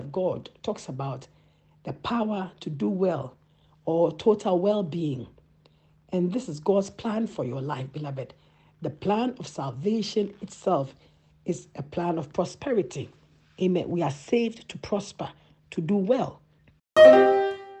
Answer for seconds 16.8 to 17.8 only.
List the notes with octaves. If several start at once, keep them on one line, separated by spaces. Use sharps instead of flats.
D#5
C4
G4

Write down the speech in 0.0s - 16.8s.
of God talks about the power to do well or total well being. And this is God's plan for your life, beloved. The plan of salvation itself is a plan of prosperity. Amen. We are saved to prosper, to do well.